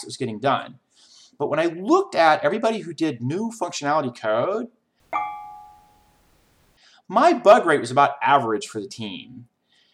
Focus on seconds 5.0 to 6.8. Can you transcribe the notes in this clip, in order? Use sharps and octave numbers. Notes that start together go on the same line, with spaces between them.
F#5 G#5 D6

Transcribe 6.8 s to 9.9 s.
my bug rate was about average for the team.